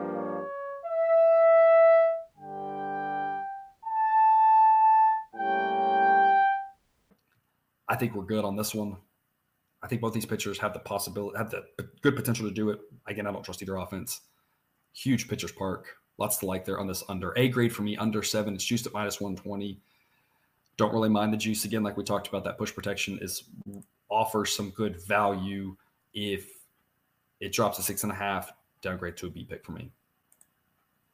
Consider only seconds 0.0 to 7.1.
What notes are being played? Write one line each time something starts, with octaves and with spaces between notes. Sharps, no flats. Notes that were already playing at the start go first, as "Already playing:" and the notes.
Already playing: G2 F3 A#3
C#5
E5
G2 D3 G3 G5
A5
A2 G3 A#3 C#4 E4 G5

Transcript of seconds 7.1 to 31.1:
I think we're good on this one. I think both these pitchers have the possibility, have the good potential to do it. Again, I don't trust either offense. Huge pitchers park, lots to like there on this under. A grade for me, under seven. It's juiced at minus 120 don't really mind the juice again like we talked about that push protection is offers some good value if it drops to six and a half downgrade to a b pick for me